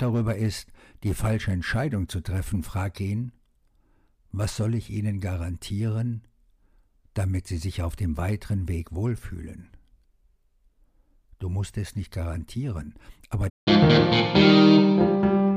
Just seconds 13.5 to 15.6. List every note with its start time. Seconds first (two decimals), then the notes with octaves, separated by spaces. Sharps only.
13.68 G#2 F3
13.82 D#3
13.90 A#2
13.96 F3
14.12 A#2
14.35 D#3 G3
14.98 F3
15.01 G3
15.23 G3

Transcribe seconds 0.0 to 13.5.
darüber ist, die falsche Entscheidung zu treffen, frag ihn, was soll ich Ihnen garantieren, damit Sie sich auf dem weiteren Weg wohlfühlen? Du musst es nicht garantieren, aber